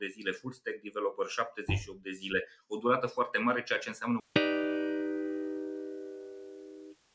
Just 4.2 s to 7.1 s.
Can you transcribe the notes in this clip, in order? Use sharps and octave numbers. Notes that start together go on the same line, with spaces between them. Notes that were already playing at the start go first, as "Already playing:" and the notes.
D#4 G4 B4 D5